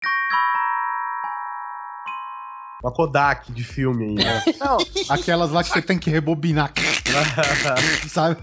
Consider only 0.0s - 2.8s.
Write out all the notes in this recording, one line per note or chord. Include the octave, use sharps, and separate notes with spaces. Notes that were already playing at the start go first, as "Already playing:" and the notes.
C#6 G6 A#6 D7
B5 C#6 E6 G#6
A#5
G#5
C6 D#7